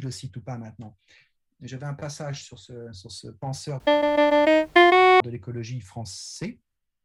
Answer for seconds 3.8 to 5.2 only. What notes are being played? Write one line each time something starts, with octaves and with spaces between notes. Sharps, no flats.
D4
D4
D4
D4
D#4
F4
F#4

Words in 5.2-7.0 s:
de l'écologie français,